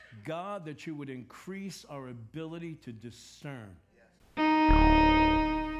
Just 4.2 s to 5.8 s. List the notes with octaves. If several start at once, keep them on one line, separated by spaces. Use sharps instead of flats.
D#4
D1